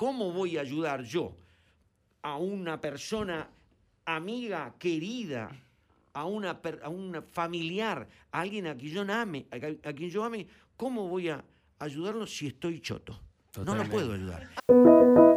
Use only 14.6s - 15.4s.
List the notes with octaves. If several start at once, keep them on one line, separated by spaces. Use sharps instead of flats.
B3
E4 B4 D#5
B3
E4 B4 D#5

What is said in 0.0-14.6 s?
¿Cómo voy a ayudar yo a una persona amiga, querida, a una, a una familiar, a alguien a quien yo ame, a, a quien yo ame? ¿Cómo voy a ayudarlo si estoy choto? No lo puedo ayudar.